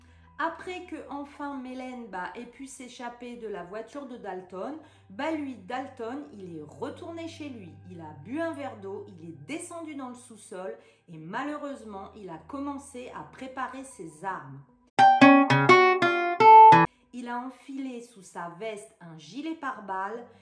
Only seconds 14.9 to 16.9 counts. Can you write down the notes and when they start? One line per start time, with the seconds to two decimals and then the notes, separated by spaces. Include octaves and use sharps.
14.99 G5
15.21 C#4
15.50 C#3
15.69 F#4
16.02 F4
16.40 A4
16.72 E3